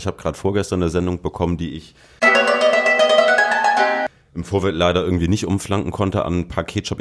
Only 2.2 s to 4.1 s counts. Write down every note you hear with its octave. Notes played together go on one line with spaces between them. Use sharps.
B3 D4 G4 E5
C#5
D5
D#5
E5
E5
D#5
D#5
E5
F#5
G#5
A5
G#5
C4 D#4 G4 F#5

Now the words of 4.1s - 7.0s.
im Vorfeld leider irgendwie nicht umflanken konnte an Paketshop.